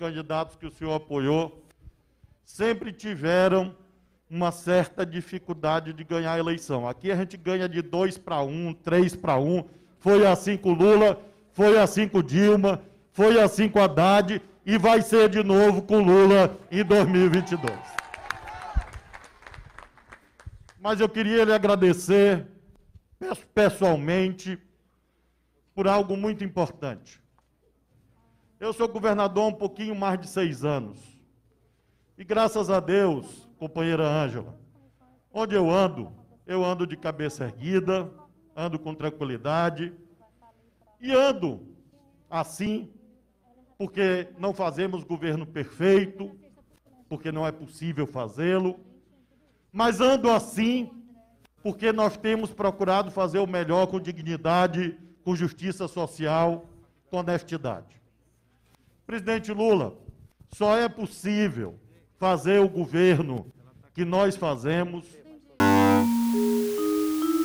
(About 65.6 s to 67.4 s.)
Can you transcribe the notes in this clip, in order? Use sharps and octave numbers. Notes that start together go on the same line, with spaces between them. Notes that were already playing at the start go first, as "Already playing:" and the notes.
Already playing: G2 A#3
A#3
G#4
D#4
E4